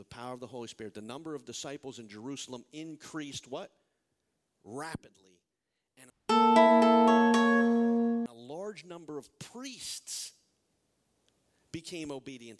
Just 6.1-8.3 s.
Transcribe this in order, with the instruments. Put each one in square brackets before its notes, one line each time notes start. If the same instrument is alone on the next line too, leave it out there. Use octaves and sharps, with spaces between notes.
[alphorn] A#3 [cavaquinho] A4
[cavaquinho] E4
[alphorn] A#3
[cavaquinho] A4
C#5
C#5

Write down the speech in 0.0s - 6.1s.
the power of the Holy Spirit. The number of disciples in Jerusalem increased what? Rapidly. And